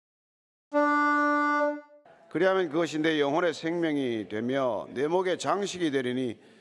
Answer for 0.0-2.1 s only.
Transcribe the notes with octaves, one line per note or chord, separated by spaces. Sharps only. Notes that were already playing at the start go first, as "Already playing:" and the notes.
D4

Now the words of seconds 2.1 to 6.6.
그리하면 그것이 내 영혼의 생명이 되며 내 목의 장식이 되리니